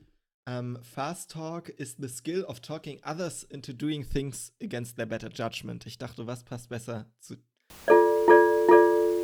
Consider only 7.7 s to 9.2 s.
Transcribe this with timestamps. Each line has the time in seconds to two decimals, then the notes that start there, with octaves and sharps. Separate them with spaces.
7.88 F4 A4 D5
8.28 F4 A4 D5
8.69 F4 A4 D5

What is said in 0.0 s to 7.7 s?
Ähm, Fast Talk is the skill of talking others into doing things against their better judgment. Ich dachte, was passt besser zu